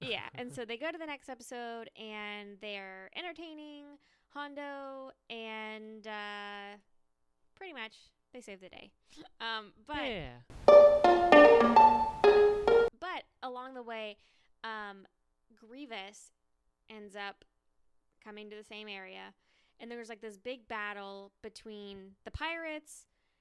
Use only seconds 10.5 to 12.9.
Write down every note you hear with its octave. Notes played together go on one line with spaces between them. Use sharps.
D5
F4
D4
A#4
A#3
A5
G#4
A#4